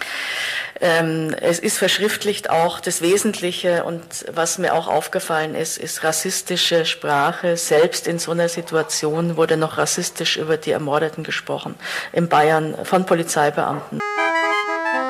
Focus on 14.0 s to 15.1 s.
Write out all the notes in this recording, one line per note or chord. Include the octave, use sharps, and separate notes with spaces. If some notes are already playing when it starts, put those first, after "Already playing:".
Already playing: G#4
E4 G5
B5
G#4
C6
E4
A5
C4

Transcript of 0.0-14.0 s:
es ist verschriftlicht auch das Wesentliche und was mir auch aufgefallen ist, ist rassistische Sprache. Selbst in so einer Situation wurde noch rassistisch über die Ermordeten gesprochen. In Bayern von Polizeibeamten.